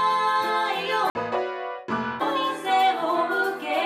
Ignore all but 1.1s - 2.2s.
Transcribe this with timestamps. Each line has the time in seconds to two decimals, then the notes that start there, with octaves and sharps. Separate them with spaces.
1.15 A1 A#3 B4 D#6
1.32 F#4 B4 C#5 D5 F5 F#5
1.88 F1 A#2 A3 D6 F#6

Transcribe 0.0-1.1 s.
陽